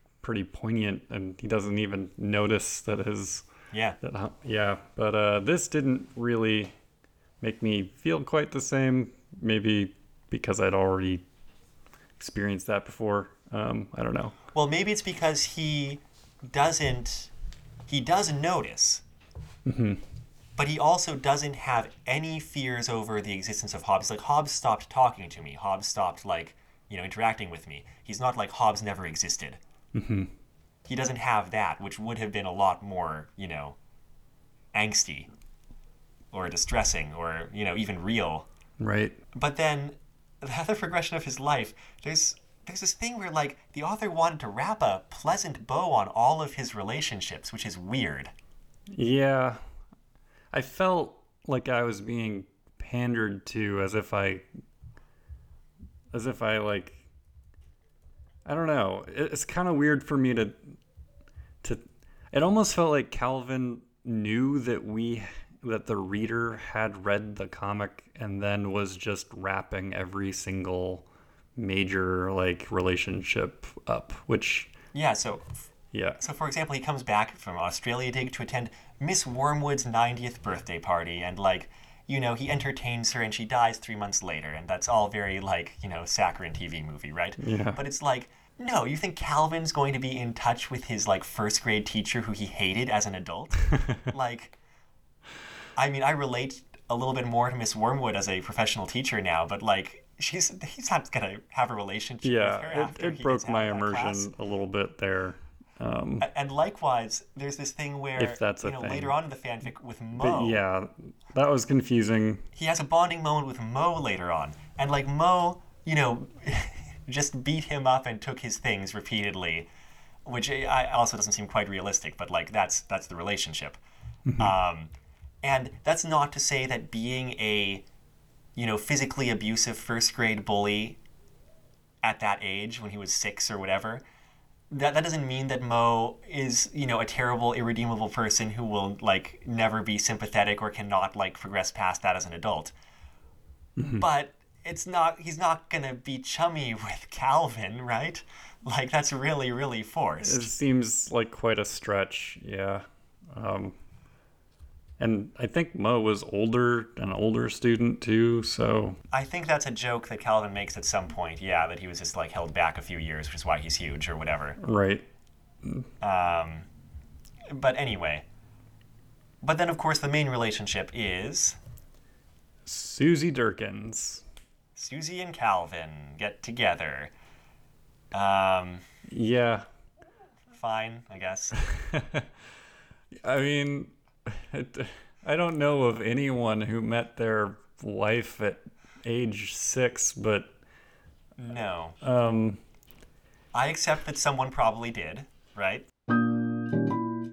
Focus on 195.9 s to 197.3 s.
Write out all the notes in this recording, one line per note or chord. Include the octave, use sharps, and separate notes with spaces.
A#2 A#3 D4 D#6 G6
A#2 D#3 G3 A#3 C#4
A#2 E4 B5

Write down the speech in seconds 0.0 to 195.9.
pretty poignant, and he doesn't even notice that his Yeah. that yeah. But uh, this didn't really make me feel quite the same. Maybe because I'd already experienced that before. Um, I don't know. Well, maybe it's because he doesn't. He does notice. But he also doesn't have any fears over the existence of Hobbes. Like Hobbes stopped talking to me. Hobbes stopped like you know interacting with me. He's not like Hobbes never existed. He doesn't have that, which would have been a lot more you know angsty or distressing or you know even real Right. but then the other progression of his life there's there's this thing where like the author wanted to wrap a pleasant bow on all of his relationships, which is weird. Yeah. I felt like I was being pandered to as if I as if I like I don't know. It's kind of weird for me to to it almost felt like Calvin knew that we that the reader had read the comic and then was just wrapping every single major like relationship up, which Yeah, so yeah. so for example, he comes back from Australia dig to attend Miss Wormwood's 90th birthday party and like you know, he entertains her and she dies three months later, and that's all very like, you know, saccharine TV movie, right? Yeah. But it's like, no, you think Calvin's going to be in touch with his like first grade teacher who he hated as an adult? like, I mean, I relate a little bit more to Miss Wormwood as a professional teacher now, but like, she's he's not gonna have a relationship with her Yeah, after it, it broke my immersion a little bit there. Um, And likewise, there's this thing where If that's a you know thing. later on in the fanfic with Moe, but yeah, that was confusing. he has a bonding moment with Moe later on, and like Moe, you know, just beat him up and took his things repeatedly, which I I also doesn't seem quite realistic. But like that's that's the relationship, um, and that's not to say that being a, you know, physically abusive first grade bully at that age when he was six or whatever. That, that doesn't mean that Moe is, you know, a terrible, irredeemable person who will like never be sympathetic or cannot like progress past that as an adult. But it's not he's not gonna be chummy with Calvin, right? Like that's really, really forced. It seems like quite a stretch. Yeah, um, and I think Moe was older, an older student too. So I think that's a joke that Calvin makes at some point, yeah, that he was just like held back a few years, which is why he's huge or whatever. right, Um, but anyway. But then, of course, the main relationship is Susie Derkins. Susie and Calvin get together. Um, Yeah, fine, I guess. I mean, I don't know of anyone who met their wife at age six, but No. um, I accept that someone probably did, right?